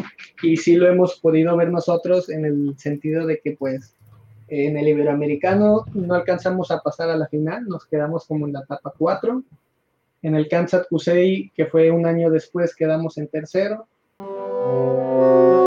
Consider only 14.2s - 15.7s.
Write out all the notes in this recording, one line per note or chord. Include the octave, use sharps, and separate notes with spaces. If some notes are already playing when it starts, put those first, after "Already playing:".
Already playing: G3
B3
C3
C3
F#4
F#3